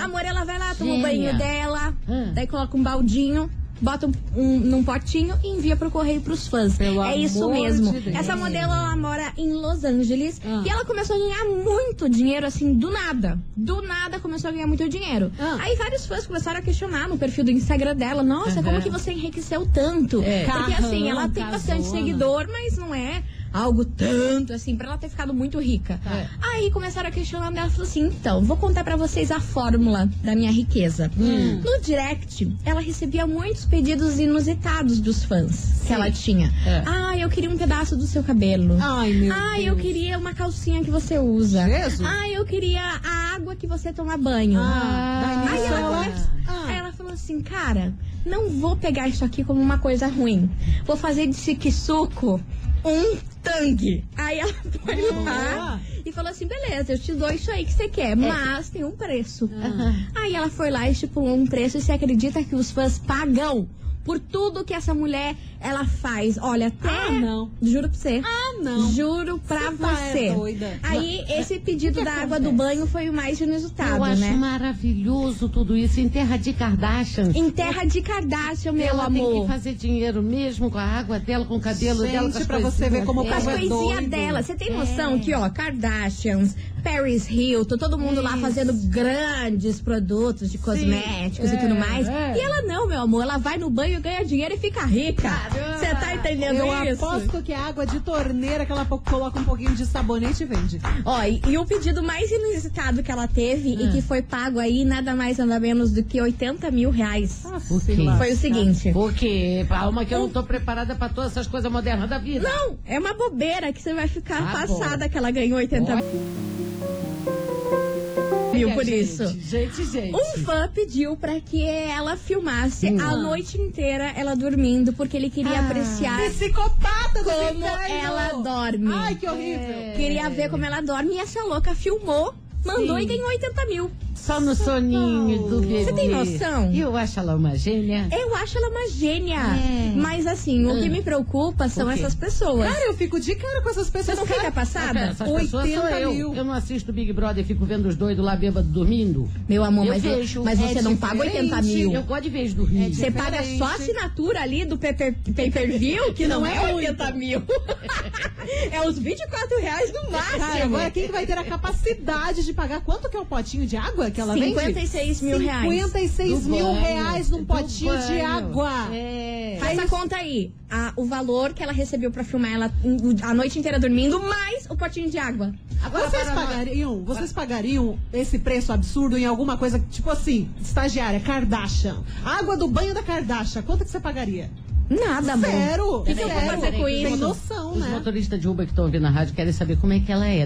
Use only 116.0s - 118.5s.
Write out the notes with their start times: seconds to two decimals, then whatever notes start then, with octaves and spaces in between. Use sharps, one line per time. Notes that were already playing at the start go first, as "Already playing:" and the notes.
Already playing: G#2 F3 C#5
116.13 F3
116.36 G#2
116.58 F3
116.82 F#2 C#5
117.03 D#3
117.26 F3 C5
117.48 F3 B4
117.65 B4
117.71 F3 C5
117.95 F3
118.17 F3 C5
118.31 G4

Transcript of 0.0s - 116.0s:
Amor, ela vai lá, toma o Gênia. banho dela, Hum. daí coloca um baldinho, bota um, um- num potinho e envia pro correio pros fãs. Pelo é isso mesmo. de. Essa modelo, ela mora em Los Angeles Ah. e ela começou a ganhar muito dinheiro, assim, do nada. Do nada começou a ganhar muito dinheiro. Ah. Aí vários fãs começaram a questionar no perfil do Instagram dela, nossa, como que você enriqueceu tanto? É. Porque assim, ela tem bastante seguidor, mas não é algo tanto assim pra ela ter ficado muito rica. É. Aí começaram a questionar ela falou assim: então, vou contar pra vocês a fórmula da minha riqueza. Hum. No direct, ela recebia muitos pedidos inusitados dos fãs que ela tinha. É. Ah, eu queria um pedaço do seu cabelo. Ai, meu Ah, Deus. eu queria uma calcinha que você usa. Jesus. Ah, eu queria a água que você toma banho. Ah, daí Aí ela, falou- Ah. aí ela falou assim, cara, não vou pegar isso aqui como uma coisa ruim. Vou fazer de Sikisuko um tangue. Aí ela foi Boa. lá e falou assim, beleza, eu te dou isso aí que você quer, mas tem um preço. Aí ela foi lá e estipulou um preço e você acredita que os fãs pagam por tudo que essa mulher ela faz. Olha, até. Ah, não. Juro pra você. Ah, não. Juro pra Você tá é você. doida. Aí, esse pedido da água do banho foi o mais inusitado, Eu acho né? maravilhoso tudo isso. Em terra de Kardashian. Em terra de Kardashian, meu ela tem amor. que fazer dinheiro mesmo com a água dela, com o cabelo Gente, dela. Com as pra você coisinhas ver como Com as é coisinhas doido. dela. Você tem noção que, ó, Kardashians, Paris Hilton, todo mundo lá fazendo grandes produtos de cosméticos e tudo mais. é. E ela não, meu amor. Ela vai no banho, ganha dinheiro e fica rica. Você tá entendendo Eu isso? aposto que é água de torneira que ela coloca um pouquinho de sabonete e vende. Ó, e, e o pedido mais inusitado que ela teve Ah. e que foi pago aí nada mais nada menos do que 80 mil reais. O quê? Foi o seguinte. Porque, calma, que eu não tô preparada pra todas essas coisas modernas da vida. Não, é uma bobeira que você vai ficar Ah, passada que ela ganhou 80 Olha,